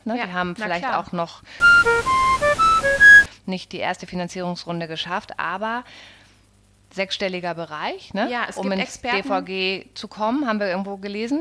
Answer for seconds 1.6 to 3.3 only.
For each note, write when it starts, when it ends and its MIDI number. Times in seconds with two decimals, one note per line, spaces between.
1.61 1.81 89
1.85 2.00 70
2.06 2.35 84
2.41 2.53 74
2.59 2.81 88
2.83 2.98 73
3.00 3.18 92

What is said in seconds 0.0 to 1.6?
Ne? Ja. Die haben vielleicht auch noch